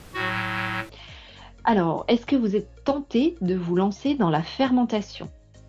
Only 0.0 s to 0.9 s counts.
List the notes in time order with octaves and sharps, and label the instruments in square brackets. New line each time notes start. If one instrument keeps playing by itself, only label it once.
[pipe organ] A2 F#3 F#4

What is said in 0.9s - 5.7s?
Alors, est-ce que vous êtes tenté de vous lancer dans la fermentation?